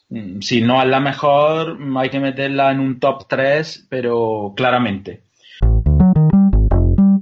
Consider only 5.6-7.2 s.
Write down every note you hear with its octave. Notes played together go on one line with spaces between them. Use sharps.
A1
D2
F#3
D#3
G3
G#1
F1
G3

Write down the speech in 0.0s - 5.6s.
Mm, si no es la mejor, hay que meterla en un top 3, pero claramente.